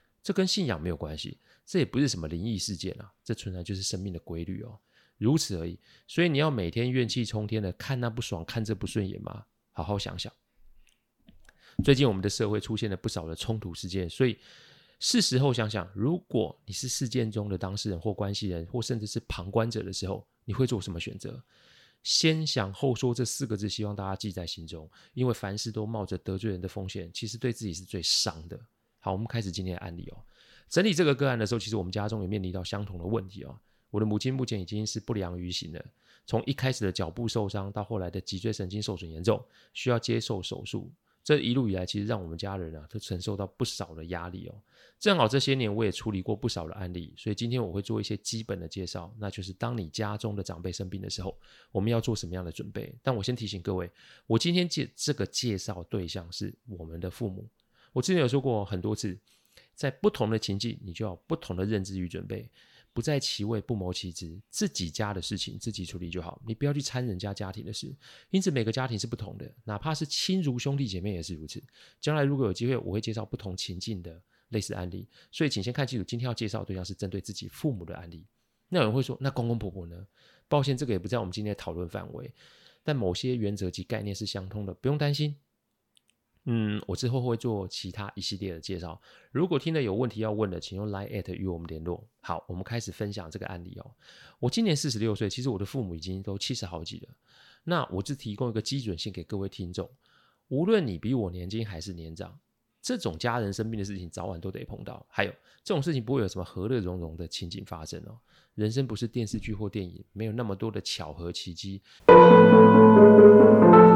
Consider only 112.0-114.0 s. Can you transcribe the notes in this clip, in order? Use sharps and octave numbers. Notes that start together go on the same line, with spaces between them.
F3 B4
A2
A2
A2
G#3
G#3
A2
F3
A4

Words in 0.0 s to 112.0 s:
这跟信仰没有关系，这也不是什么灵异事件啊，这纯然就是生命的规律哦，如此而已。所以你要每天怨气冲天的看那不爽，看这不顺眼吗？好好想想。最近我们的社会出现了不少的冲突事件，所以是时候想想，如果你是事件中的当事人或关系人，或甚至是旁观者的时候，你会做什么选择？先想后说这四个字，希望大家记在心中，因为凡事都冒着得罪人的风险，其实对自己是最伤的。好，我们开始今天的案例哦。整理这个个案的时候，其实我们家中也面临到相同的问题哦。我的母亲目前已经是不良于行了，从一开始的脚部受伤，到后来的脊椎神经受损严重，需要接受手术。这一路以来，其实让我们家人啊都承受到不少的压力哦。正好这些年我也处理过不少的案例，所以今天我会做一些基本的介绍，那就是当你家中的长辈生病的时候，我们要做什么样的准备。但我先提醒各位，我今天介这个介绍对象是我们的父母。我之前有说过很多次，在不同的情境，你就要不同的认知与准备。不在其位，不谋其职。自己家的事情自己处理就好，你不要去掺人家家庭的事。因此，每个家庭是不同的，哪怕是亲如兄弟姐妹也是如此。将来如果有机会，我会介绍不同情境的类似案例。所以，请先看清楚，今天要介绍的对象是针对自己父母的案例。那有人会说，那公公婆婆呢？抱歉，这个也不在我们今天的讨论范围。但某些原则及概念是相通的，不用担心。嗯，我之后会做其他一系列的介绍。如果听了有问题要问的，请用 Line@ 与我们联络。好，我们开始分享这个案例哦。我今年四十六岁，其实我的父母已经都七十好几了。那我就提供一个基准线给各位听众：无论你比我年轻还是年长。这种家人生病的事情，早晚都得碰到。还有这种事情不会有什么和乐融融的情景发生哦。人生不是电视剧或电影，没有那么多的巧合奇迹。